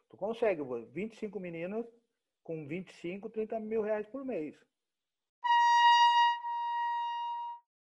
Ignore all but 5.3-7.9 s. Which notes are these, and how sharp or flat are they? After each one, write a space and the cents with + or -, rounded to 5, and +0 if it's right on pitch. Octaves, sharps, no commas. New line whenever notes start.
A#5 +30
A#5 +25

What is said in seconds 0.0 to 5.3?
Tu consegue 25 meninos com 25, 30 mil reais por mês.